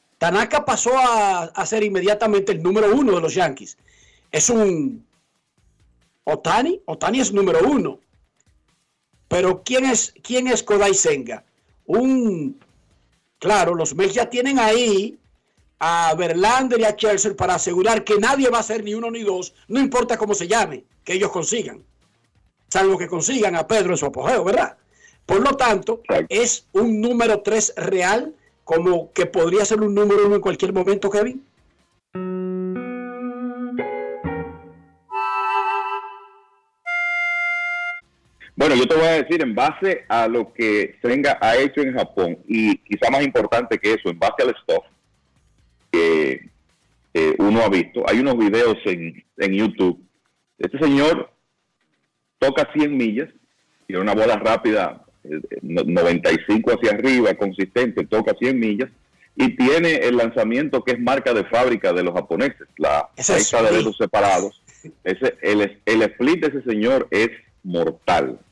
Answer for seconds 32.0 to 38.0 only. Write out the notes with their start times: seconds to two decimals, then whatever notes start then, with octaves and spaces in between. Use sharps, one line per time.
32.15 F#3
32.76 B3
33.79 G#4 B4 C#5 F#5 G#5
34.24 E2 C#4 A#4 G5
35.11 G4 A5 B5 E6
36.86 F5